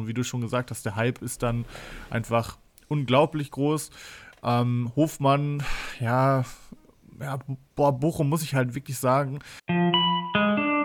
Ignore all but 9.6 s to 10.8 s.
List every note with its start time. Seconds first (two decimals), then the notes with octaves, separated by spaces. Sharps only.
9.69 F3
9.94 B5
10.35 G#3
10.57 D4